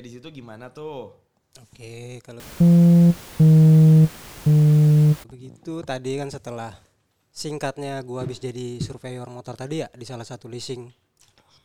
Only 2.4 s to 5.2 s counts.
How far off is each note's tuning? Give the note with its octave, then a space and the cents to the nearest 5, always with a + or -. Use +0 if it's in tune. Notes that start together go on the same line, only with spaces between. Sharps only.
F3 -35
D#3 +20
D3 +45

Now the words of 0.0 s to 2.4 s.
di situ gimana tuh? Oke, kalau